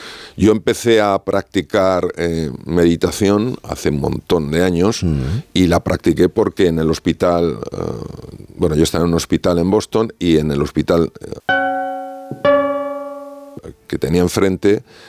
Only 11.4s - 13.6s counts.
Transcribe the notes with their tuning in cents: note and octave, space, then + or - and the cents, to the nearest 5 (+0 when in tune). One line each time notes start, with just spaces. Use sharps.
C#4 -25 F#5 +30
C#4 +0 D5 -40